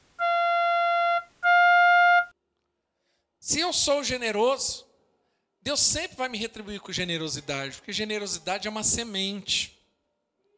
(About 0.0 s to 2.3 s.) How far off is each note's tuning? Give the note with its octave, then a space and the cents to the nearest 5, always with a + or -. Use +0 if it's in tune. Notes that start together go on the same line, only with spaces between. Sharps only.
F5 -25
F5 +15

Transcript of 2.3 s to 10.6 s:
Se eu sou generoso, Deus sempre vai me retribuir com generosidade, porque generosidade é uma semente.